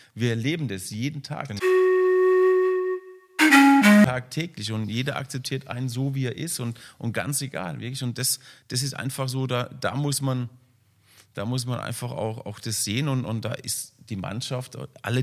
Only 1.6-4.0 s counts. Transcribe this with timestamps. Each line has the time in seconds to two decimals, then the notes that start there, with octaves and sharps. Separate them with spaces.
1.61 F#4
3.39 D#4
3.51 C#4
3.83 G#3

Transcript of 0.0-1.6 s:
wir erleben das jeden Tag, Genau.